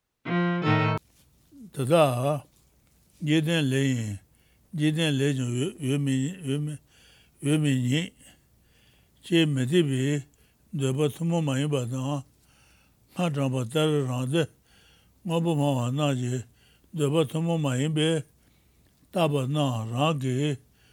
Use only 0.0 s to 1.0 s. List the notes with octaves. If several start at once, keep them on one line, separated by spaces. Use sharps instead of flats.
F3
A2 D#3 A4